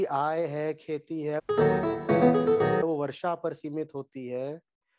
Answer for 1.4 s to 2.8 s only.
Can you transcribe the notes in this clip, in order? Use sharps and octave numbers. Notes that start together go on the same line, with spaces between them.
G#4
D#2 D#3 F#3 A4
E4
C#2 C#3 E3 C#4
B3
G#4
A4
D#3 F#3 G#4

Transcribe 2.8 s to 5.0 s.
वो वर्षा पर सीमित होती है